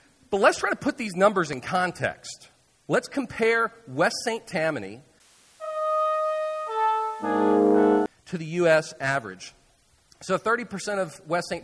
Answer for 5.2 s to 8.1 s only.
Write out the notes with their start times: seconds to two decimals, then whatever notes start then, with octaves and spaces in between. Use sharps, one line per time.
5.62 D#5
6.69 A4
7.23 G#2 G#3 A#3 D4 G#4
7.75 A4 E5 F#5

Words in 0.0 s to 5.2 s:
But let's try to put these numbers in context. Let's compare West St. Tammany